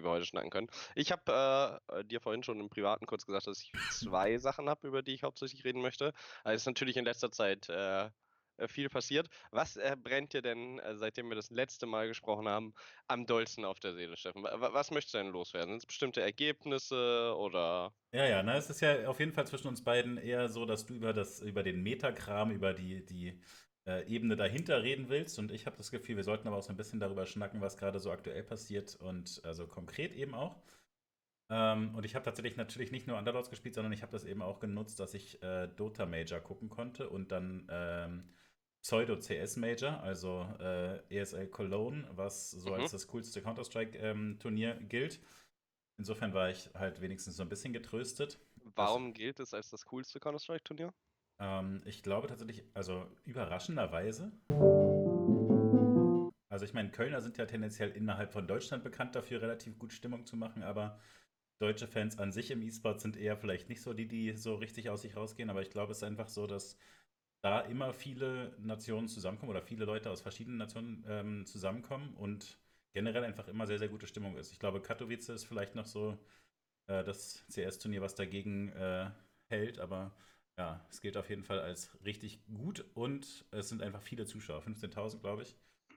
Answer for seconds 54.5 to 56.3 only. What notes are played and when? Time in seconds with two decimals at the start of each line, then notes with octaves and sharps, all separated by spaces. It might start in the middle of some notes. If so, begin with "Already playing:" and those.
Already playing: D3
54.61 G2
54.83 G2
55.06 F3
55.28 A2
55.50 A2
55.73 B3
55.96 F3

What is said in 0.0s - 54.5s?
wir heute schnacken können. Ich habe äh, dir vorhin schon im Privaten kurz gesagt, dass ich zwei Sachen habe, über die ich hauptsächlich reden möchte. Also es ist natürlich in letzter Zeit äh, viel passiert. Was äh, brennt dir denn, äh, seitdem wir das letzte Mal gesprochen haben, am dollsten auf der Seele, Steffen? Wa- wa- Was möchtest du denn loswerden? Sind es bestimmte Ergebnisse oder Ja, ja, na, es ist ja auf jeden Fall zwischen uns beiden eher so, dass du über das, über den Metakram, über die, die äh, Ebene dahinter reden willst. Und ich habe das Gefühl, wir sollten aber auch so ein bisschen darüber schnacken, was gerade so aktuell passiert und also konkret eben auch. Ähm, und ich habe tatsächlich natürlich nicht nur Underlords gespielt, sondern ich habe das eben auch genutzt, dass ich äh, Dota Major gucken konnte und dann ähm, Pseudo CS Major, also äh, ESL Cologne, was so Mhm. als das coolste Counter-Strike-Turnier gilt. Insofern war ich halt wenigstens so ein bisschen getröstet. warum gilt es als das coolste Counter-Strike-Turnier? Ähm, ich glaube tatsächlich, also überraschenderweise,